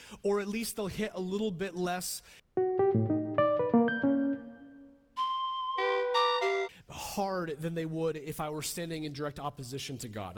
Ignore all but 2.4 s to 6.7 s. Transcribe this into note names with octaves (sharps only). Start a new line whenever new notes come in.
F#4
G4
A2
D#4
D5
B4
A#3
G6
C#4
C6
G4 B4
A#5 D6
G4 F5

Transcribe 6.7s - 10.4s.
hard than they would if I were standing in direct opposition to God.